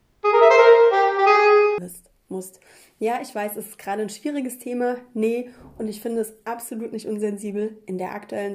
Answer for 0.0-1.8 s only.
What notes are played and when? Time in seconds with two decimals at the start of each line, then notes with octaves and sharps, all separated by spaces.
0.24 G#4
0.33 A#4
0.42 E5
0.50 C5
0.58 A#4
0.92 G4
1.18 G4
1.26 G#4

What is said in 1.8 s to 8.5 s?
wirst musst. Ja, ich weiß, es ist gerade ein schwieriges Thema. Nee, und ich finde es absolut nicht unsensibel, in der aktuellen